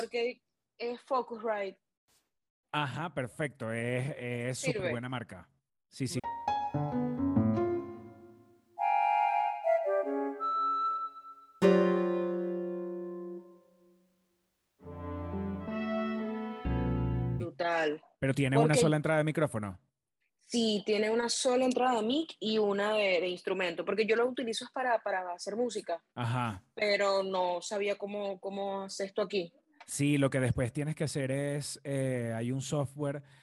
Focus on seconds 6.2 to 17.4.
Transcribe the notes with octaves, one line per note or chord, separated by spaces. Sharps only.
A#5
G#5
D3
B3
F#2
A2
F4
F5 G5 G#5 A#5
E5 F5
G4 D5
C#4 G#4
E6
F#3 F4 G4 C5 D5
F2 D3
G3
A3 F#4 E5
B3 A4
C2 B2 F3 C#4